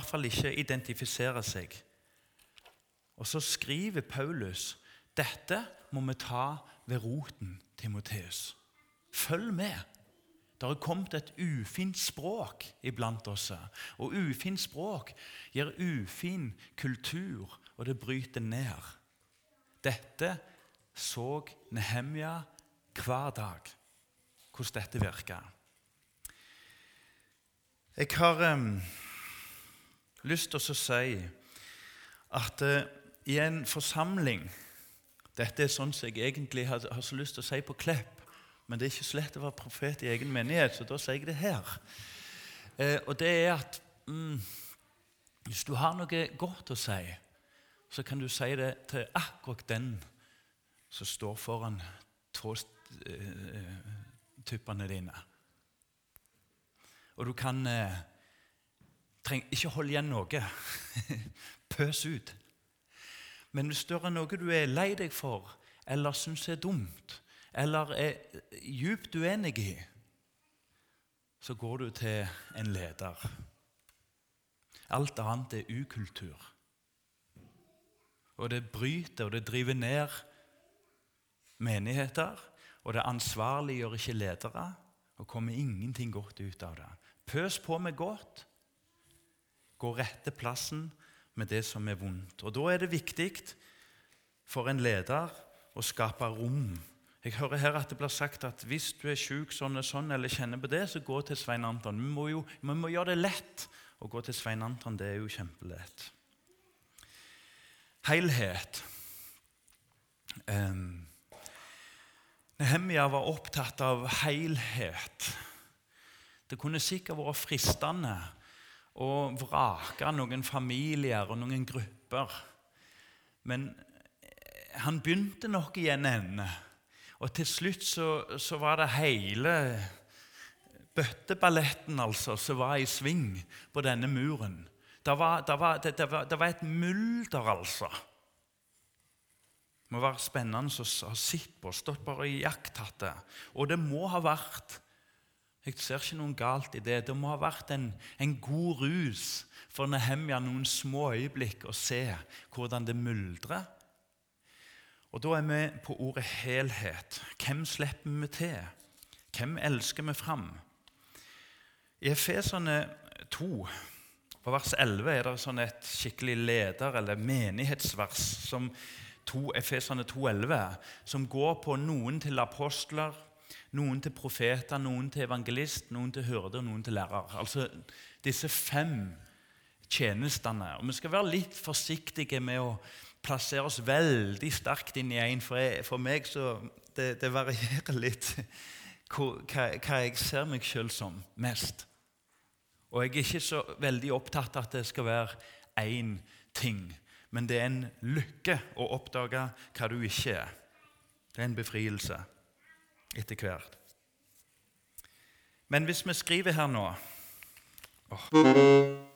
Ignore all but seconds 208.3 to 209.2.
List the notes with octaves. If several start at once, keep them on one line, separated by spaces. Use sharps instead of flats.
D#3
C3
C#3